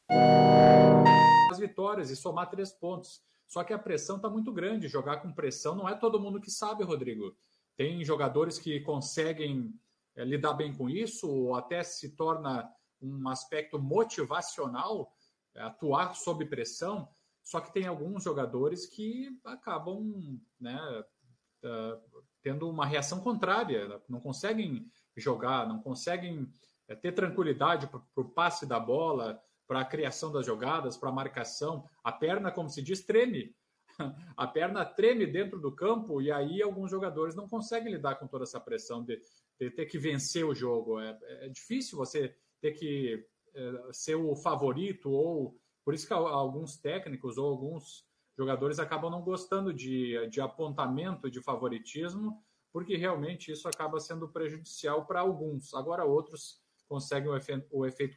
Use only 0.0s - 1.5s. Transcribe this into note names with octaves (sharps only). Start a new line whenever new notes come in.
B2 D#3 G3 F#5
A#5